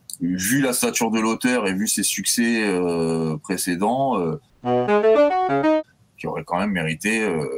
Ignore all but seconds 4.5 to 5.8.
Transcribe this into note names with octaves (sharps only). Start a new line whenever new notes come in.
B2
G#3
A3
D4
F#4
C#3
D#4